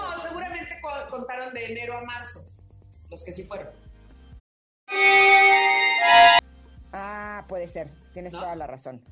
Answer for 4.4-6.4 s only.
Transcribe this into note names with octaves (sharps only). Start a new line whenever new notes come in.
G4 D#6 C#7
A#5 C7
F5 G#5 A#5 B5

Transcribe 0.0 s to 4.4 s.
No, seguramente contaron de enero a marzo, los que sí fueron.